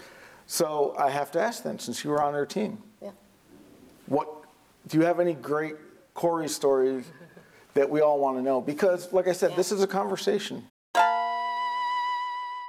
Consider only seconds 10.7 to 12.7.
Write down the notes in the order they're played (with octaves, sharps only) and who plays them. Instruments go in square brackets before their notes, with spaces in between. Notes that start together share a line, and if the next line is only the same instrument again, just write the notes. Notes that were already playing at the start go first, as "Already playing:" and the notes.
[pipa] A#3 F5 A5 [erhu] B5